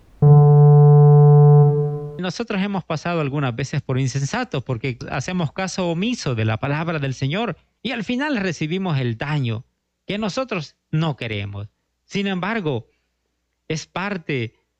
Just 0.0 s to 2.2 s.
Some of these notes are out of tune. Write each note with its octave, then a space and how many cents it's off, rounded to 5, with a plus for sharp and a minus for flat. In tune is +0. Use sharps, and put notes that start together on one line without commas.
D3 -5